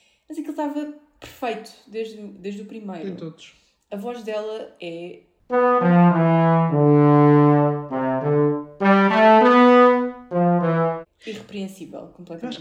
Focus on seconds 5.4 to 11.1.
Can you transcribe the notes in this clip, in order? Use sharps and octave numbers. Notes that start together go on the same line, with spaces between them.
B3
F3
E3
D3
C3
D3
G3
A3
B3
F3
E3